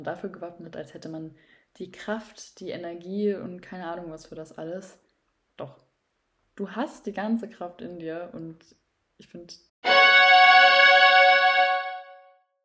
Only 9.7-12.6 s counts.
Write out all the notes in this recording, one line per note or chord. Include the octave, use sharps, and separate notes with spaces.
C#5 F#5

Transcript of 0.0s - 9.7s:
dafür gewappnet, als hätte man die Kraft, die Energie und keine Ahnung was für das alles. Doch, du hast die ganze Kraft in dir und ich finde,